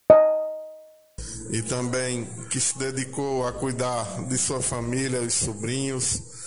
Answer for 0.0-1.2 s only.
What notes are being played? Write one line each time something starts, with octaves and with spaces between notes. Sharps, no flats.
D#5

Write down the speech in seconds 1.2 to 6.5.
e também que se dedicou a cuidar de sua família, os sobrinhos,